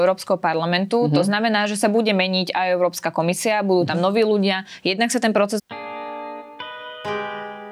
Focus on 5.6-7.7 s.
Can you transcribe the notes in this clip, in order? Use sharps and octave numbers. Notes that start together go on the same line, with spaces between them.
A#3 D4 G#4
B4 D#5
G#3 G4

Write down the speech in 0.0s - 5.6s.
Európskeho parlamentu. Mm-hmm. To znamená, že sa bude meniť aj Európska komisia, budú tam noví ľudia. Jednak sa ten proces